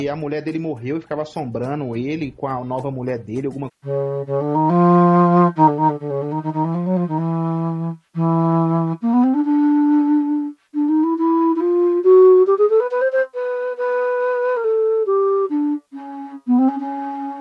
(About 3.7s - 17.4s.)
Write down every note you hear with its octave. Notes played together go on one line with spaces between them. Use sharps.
C#3
C#3
D3
D#3
F3
D#3
D3
D#3
D3
D3
C#3
D3
D#3
D#3
D#3
E3
F3
F#3
F3
D#3
E3
E3
A#3
B3
C4
D4
D4
D4
D#4
E4
E4
E4
F4
F#4
G4
G#4
A4
B4
B4
C5
C5
B4
B4
A#4
A4
G4
D4
C#4
B3
C4
C#4
C#4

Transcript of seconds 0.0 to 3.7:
E a mulher dele morreu e ficava assombrando ele com a nova mulher dele, alguma